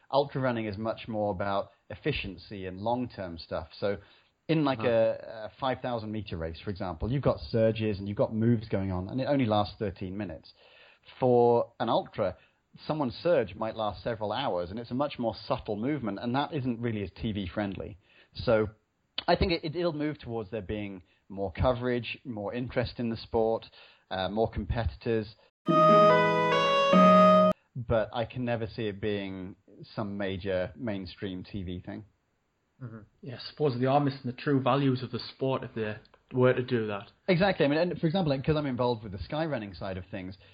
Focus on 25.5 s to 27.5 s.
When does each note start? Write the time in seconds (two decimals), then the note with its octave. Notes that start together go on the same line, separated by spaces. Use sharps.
25.68 E3 D#5
25.89 G#3
26.10 B4
26.51 C#5
26.93 F#3 D#5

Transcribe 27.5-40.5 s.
but I can never see it being some major mainstream TV thing. Mm-hmm. Yeah, I suppose they are missing the true values of the sport if they were to do that. Exactly. I mean, and for example, because I'm involved with the skyrunning side of things,